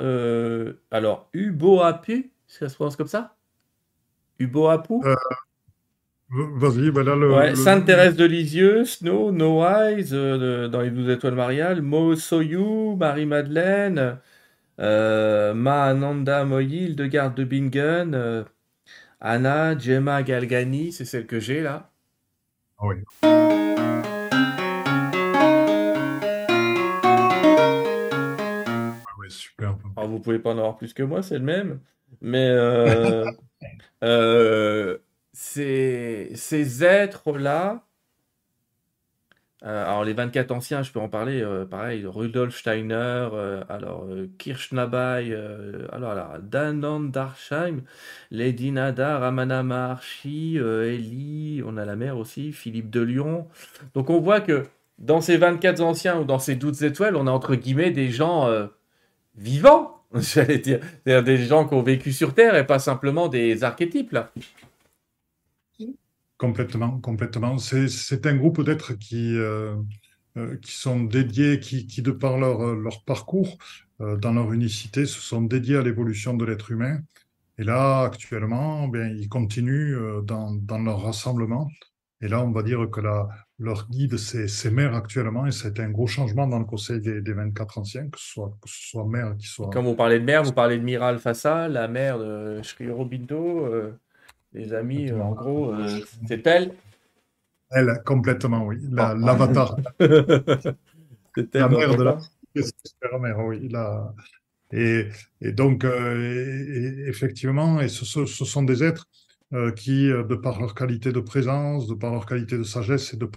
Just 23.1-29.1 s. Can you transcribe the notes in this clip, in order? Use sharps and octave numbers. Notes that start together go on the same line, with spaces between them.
A#2 D#4
G#3
A#2
G#3
C#3 C4
F#3
C#3
F#3
C#4
C#3 D#4
G#3
C#3
G#3
A#2 F4
F#3
A#2 F#4
F#4
F#3 F4
D#4
C#3 A#4
G#3
C#3
G#3
A#2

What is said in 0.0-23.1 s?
Euh, alors, Uboapu, ça se prononce comme ça? Uboapu euh, Vas-y, ben là, le, Sainte-Thérèse de Lisieux, Snow, No Eyes, euh, dans les 12 étoiles mariales, Mo Soyou, Marie-Madeleine, euh, Ma Ananda Moyil, de garde de Bingen, Anna, Gemma Galgani, c'est celle que j'ai là. Ah oui,